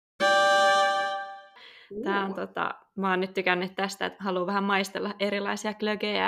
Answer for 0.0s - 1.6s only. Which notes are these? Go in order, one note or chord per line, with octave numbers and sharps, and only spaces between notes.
D5 G5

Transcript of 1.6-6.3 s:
Tää on, tota, mä oon nyt tykännyt tästä, että haluan vähän maistella erilaisia klögejä,